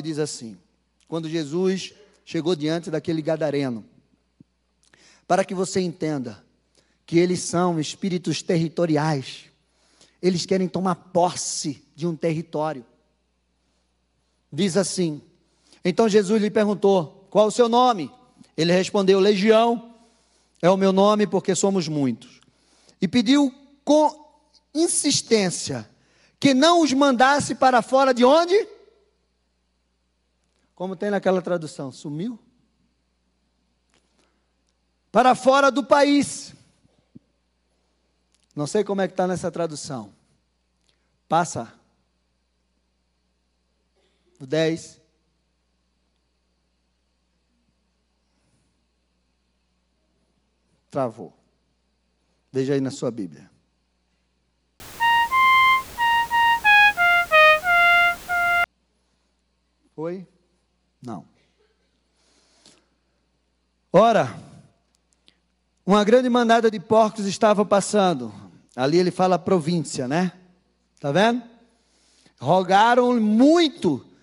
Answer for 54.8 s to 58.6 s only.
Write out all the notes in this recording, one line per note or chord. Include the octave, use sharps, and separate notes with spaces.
A#5
C6
A#5
A#5
G#5
F5
D#5
F5
F5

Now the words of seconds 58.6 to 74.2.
Foi? Não. Ora, uma grande mandada de porcos estava passando. Ali ele fala província, né? Tá vendo? rogaram muito